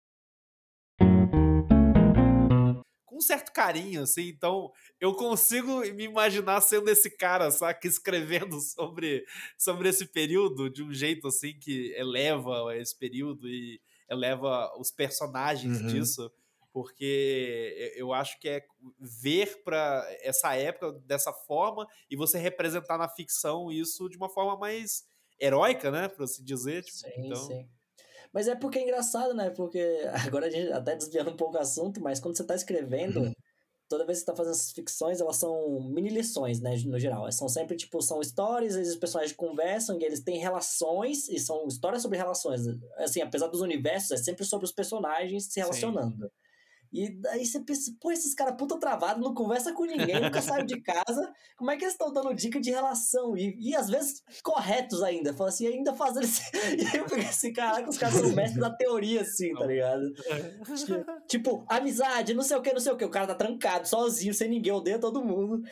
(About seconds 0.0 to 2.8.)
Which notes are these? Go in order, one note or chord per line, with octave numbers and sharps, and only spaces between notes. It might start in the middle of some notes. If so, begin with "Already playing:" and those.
F#2 A2 F#3
D#2 D#3
C#2 A3 C#4
A#1 E3 G#3 A#3
A#1 A#2 C4
B2